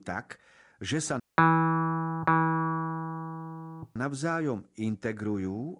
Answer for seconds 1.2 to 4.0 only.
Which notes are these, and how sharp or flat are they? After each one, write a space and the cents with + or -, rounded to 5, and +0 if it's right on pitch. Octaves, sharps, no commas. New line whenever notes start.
E3 -20
E3 -30